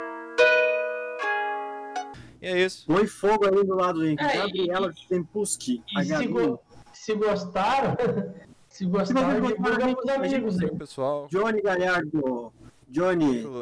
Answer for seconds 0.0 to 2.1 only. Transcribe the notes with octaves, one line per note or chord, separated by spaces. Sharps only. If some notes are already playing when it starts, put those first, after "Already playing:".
Already playing: A#3 E4
B4 D#5
A#3 C#4 E4 G#4
F#5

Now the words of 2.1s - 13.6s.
E é isso. Põe fogo ali do lado, gente. É, Gabriela Tempuski. E se, go se gostaram, se gostaram, divulga pros amigos aí. Pessoal. Johnny Galhardo. Johnny,